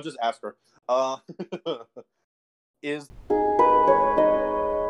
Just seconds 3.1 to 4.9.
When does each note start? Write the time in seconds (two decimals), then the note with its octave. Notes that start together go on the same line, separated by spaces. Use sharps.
3.30 D#4 G#4
3.59 G#3 B4
3.87 G#3 C#5
4.17 D#4 D#5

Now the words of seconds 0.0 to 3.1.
just ask her. Uh, is